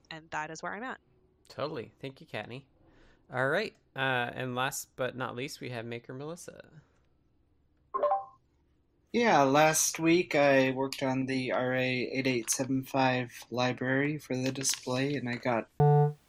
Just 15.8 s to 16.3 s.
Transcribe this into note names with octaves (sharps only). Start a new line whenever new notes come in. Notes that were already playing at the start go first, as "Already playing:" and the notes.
Already playing: D3